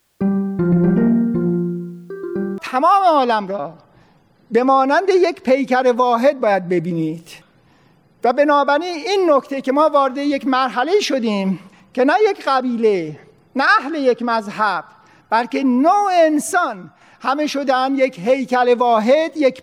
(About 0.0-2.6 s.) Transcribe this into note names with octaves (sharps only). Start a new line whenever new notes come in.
G3 G4
F3 F4
F3 F4
G3 G4
A#3 A#4
F3 F4
G4
F4
G3 G4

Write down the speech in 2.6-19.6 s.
تمام عالم را به مانند یک پیکر واحد باید ببینید. و بنابراین این نکته که ما وارد یک مرحله شدیم که نه یک قبیله نه اهل یک مذهب بلکه نوع انسان همه شدن یک هیکل واحد یک